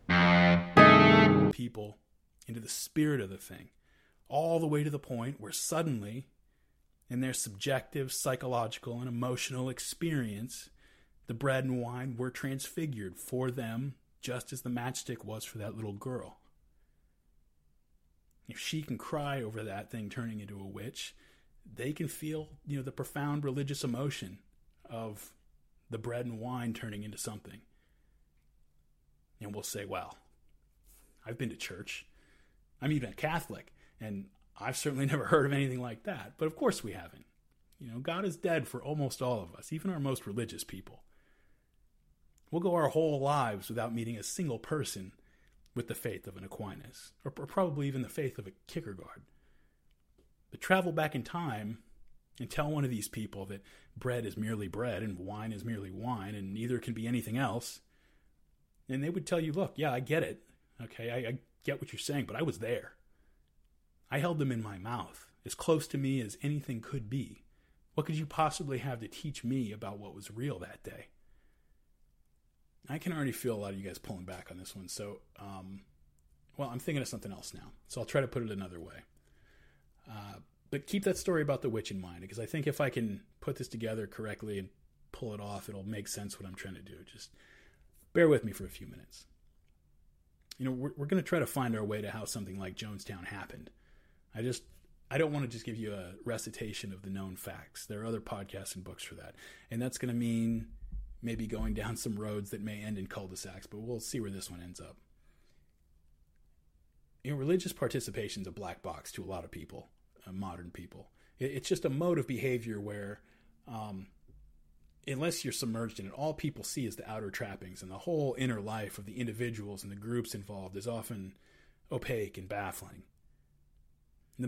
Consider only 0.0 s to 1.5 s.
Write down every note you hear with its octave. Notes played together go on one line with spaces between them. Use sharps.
F2
G2 C3 D#3 A3 G#4 D#5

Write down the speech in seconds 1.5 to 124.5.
people into the spirit of the thing all the way to the point where suddenly, in their subjective, psychological, and emotional experience, the bread and wine were transfigured for them just as the matchstick was for that little girl. If she can cry over that thing turning into a witch, they can feel, you know, the profound religious emotion of the bread and wine turning into something. And we'll say, well, I've been to church. I'm even a Catholic. And I've certainly never heard of anything like that. But of course we haven't. You know, God is dead for almost all of us, even our most religious people. We'll go our whole lives without meeting a single person with the faith of an Aquinas, or, or probably even the faith of a Kierkegaard. But travel back in time and tell one of these people that bread is merely bread and wine is merely wine and neither can be anything else. And they would tell you, look, yeah, I get it. Okay, I, I get what you're saying, but I was there. I held them in my mouth, as close to me as anything could be. What could you possibly have to teach me about what was real that day? I can already feel a lot of you guys pulling back on this one. So, um, well, I'm thinking of something else now. So I'll try to put it another way. Uh, but keep that story about the witch in mind, because I think if I can put this together correctly and pull it off, it'll make sense what I'm trying to do. Just bear with me for a few minutes. You know, we're, we're going to try to find our way to how something like Jonestown happened. I just I don't want to just give you a recitation of the known facts. There are other podcasts and books for that. And that's going to mean maybe going down some roads that may end in cul-de-sacs, but we'll see where this one ends up. You know, religious participation is a black box to a lot of people, uh, modern people. It's just a mode of behavior where, um, unless you're submerged in it, all people see is the outer trappings, and the whole inner life of the individuals and the groups involved is often opaque and baffling the